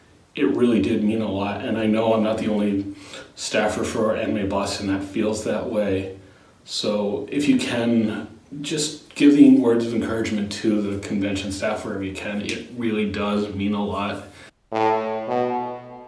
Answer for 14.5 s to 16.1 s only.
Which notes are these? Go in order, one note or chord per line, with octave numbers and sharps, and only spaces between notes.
A2
B2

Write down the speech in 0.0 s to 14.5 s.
it really did mean a lot. And I know I'm not the only staffer for Anime Boston that feels that way. So if you can, just give the words of encouragement to the convention staff wherever you can. It really does mean a lot